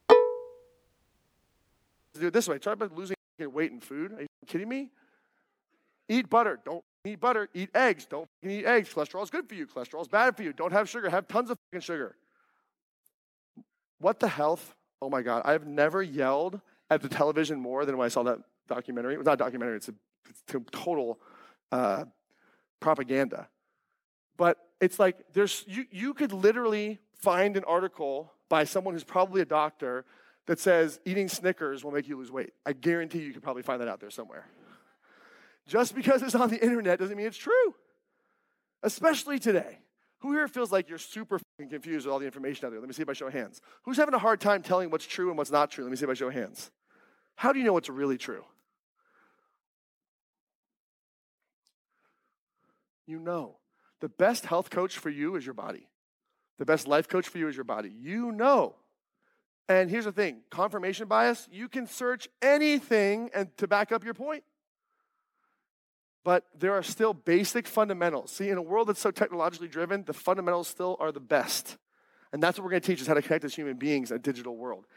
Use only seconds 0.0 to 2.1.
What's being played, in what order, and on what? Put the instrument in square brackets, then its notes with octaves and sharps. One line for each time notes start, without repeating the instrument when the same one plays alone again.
[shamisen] A4 B4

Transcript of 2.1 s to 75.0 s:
to do it this way. Try about losing weight in food. Kidding me? Eat butter. Don't eat butter. Eat eggs. Don't eat eggs. Cholesterol is good for you. Cholesterol is bad for you. Don't have sugar. Have tons of fucking sugar. What the health? Oh my God. I've never yelled at the television more than when I saw that documentary. It was not a documentary, it's a, it's a total uh, propaganda. But it's like there's you, you could literally find an article by someone who's probably a doctor that says eating Snickers will make you lose weight. I guarantee you could probably find that out there somewhere. Just because it's on the internet doesn't mean it's true, especially today. Who here feels like you're super confused with all the information out there? Let me see by show of hands. Who's having a hard time telling what's true and what's not true? Let me see by show of hands. How do you know what's really true? You know. The best health coach for you is your body. The best life coach for you is your body. You know and here's the thing confirmation bias, you can search anything and to back up your point. But there are still basic fundamentals. See, in a world that's so technologically driven, the fundamentals still are the best. And that's what we're going to teach us how to connect as human beings in a digital world.